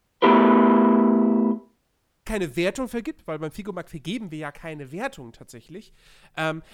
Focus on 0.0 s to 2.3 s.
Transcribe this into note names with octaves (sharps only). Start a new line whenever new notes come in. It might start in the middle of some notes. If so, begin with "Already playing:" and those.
A3 B3 E4 G4 A#4 B4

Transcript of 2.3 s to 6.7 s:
keine Wertung vergibt, weil beim Figumac vergeben wir ja keine Wertung tatsächlich. Ähm,